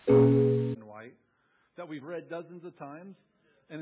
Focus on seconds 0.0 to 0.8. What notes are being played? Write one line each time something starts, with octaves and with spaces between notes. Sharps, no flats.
B2 A#3 C#4 G#4 B4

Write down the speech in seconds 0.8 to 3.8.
and white that we've read dozens of times and